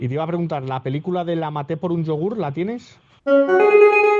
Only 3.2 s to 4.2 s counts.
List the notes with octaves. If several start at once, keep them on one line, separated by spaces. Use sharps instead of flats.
C#4
F#4
G#4
G#4
G#4
G#4
G#4